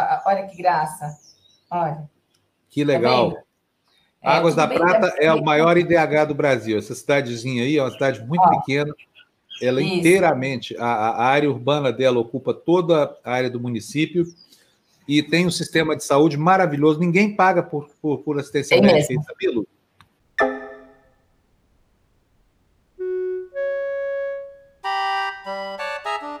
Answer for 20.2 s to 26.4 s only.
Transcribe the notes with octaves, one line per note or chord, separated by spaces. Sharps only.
C4 G#4 E5 D6 A6
F#4
C#5
G4 G5 A#5 B5
G3 B5
C#5 D5 F#5 A5
G#4 E5 G#5 A#5
D4